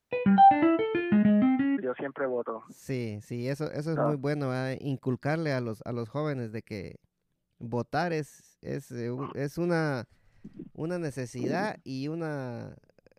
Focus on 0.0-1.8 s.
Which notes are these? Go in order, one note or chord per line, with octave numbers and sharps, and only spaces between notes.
B4
G3
G5
D4
E4
A4
F4
G#3
G#3
C4
C#4